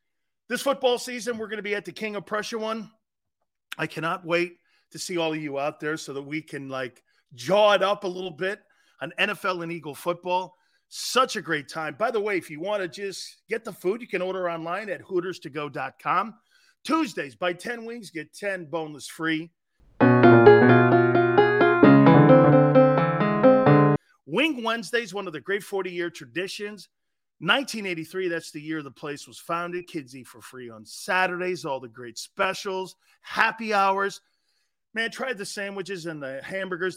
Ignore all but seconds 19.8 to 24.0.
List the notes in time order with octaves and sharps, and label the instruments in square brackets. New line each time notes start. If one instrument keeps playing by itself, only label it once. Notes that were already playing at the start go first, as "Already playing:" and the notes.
[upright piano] B2 [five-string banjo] C#4
[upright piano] B2 [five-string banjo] F4
[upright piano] A#2
[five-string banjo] G#4
[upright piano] B2
[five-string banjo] F4
F4
F4
G#4
F4
[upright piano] C#3 [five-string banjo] G#3
[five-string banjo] E3
[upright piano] D3
[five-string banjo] C4
[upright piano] D3
[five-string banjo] C4
C4
E3
G#3
C4
[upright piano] D3 [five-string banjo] G#3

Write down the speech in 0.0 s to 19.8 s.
this football season, we're going to be at the King of Prussia one. I cannot wait to see all of you out there so that we can like jaw it up a little bit on NFL and Eagle football. Such a great time. By the way, if you want to just get the food, you can order online at hooterstogo.com. Tuesdays, buy 10 wings, get 10 boneless free.